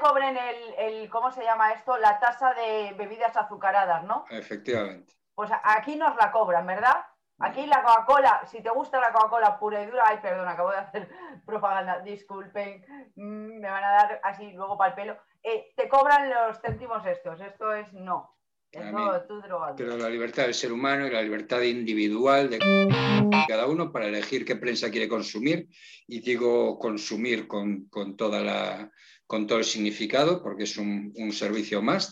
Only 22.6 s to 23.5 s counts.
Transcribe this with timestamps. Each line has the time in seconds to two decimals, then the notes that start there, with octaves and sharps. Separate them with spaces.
22.61 G3 D5
22.91 C3 A#4
23.06 G#3
23.34 G5 A#5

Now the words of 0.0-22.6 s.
cobren el, el, ¿cómo se llama esto? La tasa de bebidas azucaradas, ¿no? Efectivamente. Pues aquí nos la cobran, ¿verdad? Aquí la Coca-Cola, si te gusta la Coca-Cola pura y dura, ay, perdón, acabo de hacer propaganda, disculpen, mm, me van a dar así luego para el pelo. Eh, te cobran los céntimos estos, esto es no. pero la libertad del ser humano y la libertad individual de